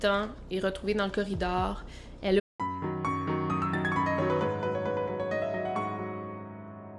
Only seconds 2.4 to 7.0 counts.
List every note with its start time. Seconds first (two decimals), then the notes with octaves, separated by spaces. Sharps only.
2.60 F#2 B5
2.82 D#3 F#3
3.05 F#2 C#6
3.27 D#3 F#3
3.50 F#2 D#6
3.62 E6
3.73 D#3 F#3 A6
3.85 G#6
3.92 C#6
3.96 F#2 B5
4.06 D#5
4.18 D#3 F#3 C#5
4.30 B4
4.41 G#2 B4
4.63 F#3 B4
4.75 C#5
4.85 G#2 B4
4.97 B4
5.08 F#3 B4
5.20 C#5
5.31 G#2 D#5
5.42 E5
5.54 F#3 D#5
5.65 F#5
5.75 G#2 C#6
5.99 F#3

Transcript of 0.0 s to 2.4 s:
ans, est retrouvée dans le corridor. Elle